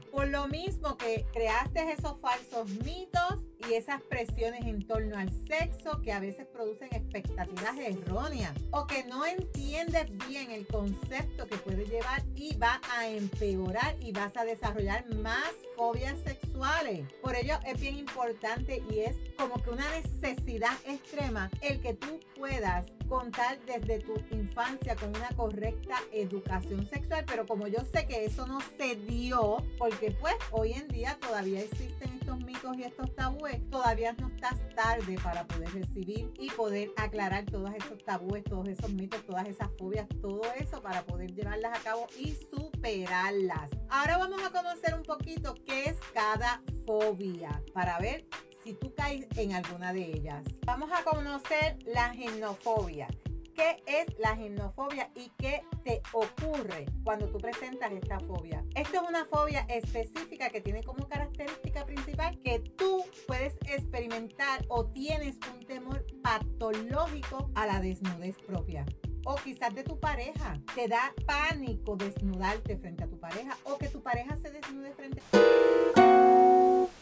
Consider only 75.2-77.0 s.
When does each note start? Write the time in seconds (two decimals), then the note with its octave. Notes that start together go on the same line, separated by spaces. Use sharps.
75.33 E4 F4 G#4 A#4 B4 D5
75.96 A#3 C4 F#4 F#5